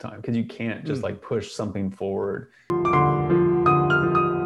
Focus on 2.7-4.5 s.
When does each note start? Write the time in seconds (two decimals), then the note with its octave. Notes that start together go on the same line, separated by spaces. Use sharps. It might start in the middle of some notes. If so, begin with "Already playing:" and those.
Already playing: D3 F3 C6
2.85 D6
2.93 D3 C6
3.30 F3
3.66 D3 D#6
3.90 F6
4.02 F3
4.15 D#6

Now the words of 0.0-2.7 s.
time because you can't just mm. like push something forward